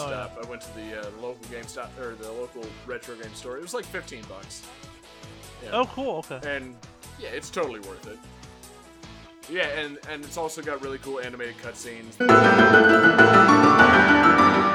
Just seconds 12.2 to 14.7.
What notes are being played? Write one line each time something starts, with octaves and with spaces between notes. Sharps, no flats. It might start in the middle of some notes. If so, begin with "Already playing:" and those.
Already playing: B3 F#6
A2 E6
G3 G6
A2 G6
A3 F#6
F#6
E4 E6
E3 F#6
A2 F#6
G3 E6
D4 C#6
D3 D6
E2 F#6
G3 G6
D4 F#6
E3 E6
G2 D6
G3